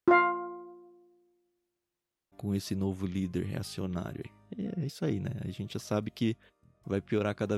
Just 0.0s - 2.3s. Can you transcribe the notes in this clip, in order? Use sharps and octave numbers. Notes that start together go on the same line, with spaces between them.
F4 F5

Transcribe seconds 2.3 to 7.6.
com esse novo líder reacionário. E é isso aí, né? A gente já sabe que vai piorar cada